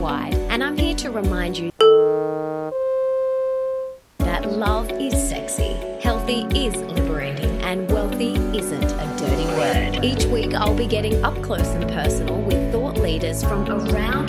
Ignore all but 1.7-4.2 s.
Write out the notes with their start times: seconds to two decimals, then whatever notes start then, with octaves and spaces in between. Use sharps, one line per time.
1.81 D#3 A4
2.72 C5